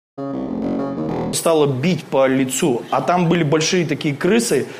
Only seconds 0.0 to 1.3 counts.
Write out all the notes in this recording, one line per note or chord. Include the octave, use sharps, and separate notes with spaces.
C#3
C2
F1
F#1
C#3
D#2
E1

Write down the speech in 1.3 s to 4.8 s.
стало бить по лицу. А там были большие такие крысы,